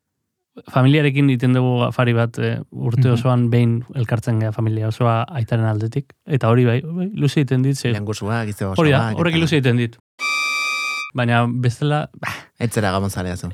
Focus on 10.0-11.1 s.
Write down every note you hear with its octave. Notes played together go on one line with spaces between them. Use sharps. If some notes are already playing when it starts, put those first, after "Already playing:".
D6 D#6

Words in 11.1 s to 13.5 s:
Baina bestela, bah, Etzera gabon zalea zu.